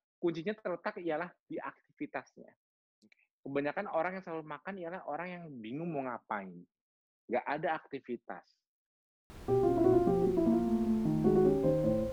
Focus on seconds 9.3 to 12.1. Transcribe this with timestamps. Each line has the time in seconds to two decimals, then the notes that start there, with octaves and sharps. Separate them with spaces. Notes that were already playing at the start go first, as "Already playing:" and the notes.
9.48 B2 G4
9.63 C#4 F4
9.77 E4
9.84 F#4
9.87 B2
9.93 F4
10.07 F3 G4
10.22 F3 F#4
10.37 E4
10.46 A#3
10.52 F4
10.66 A3
10.86 A3
11.05 D#3
11.24 G#3 F#4
11.35 F#4
11.45 C#4 G4
11.63 D#3 C5
11.83 A2 C5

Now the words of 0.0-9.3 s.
kuncinya terletak ialah di aktivitasnya kebanyakan orang yang selalu makan ialah orang yang bingung mau ngapain. Nggak ada aktivitas.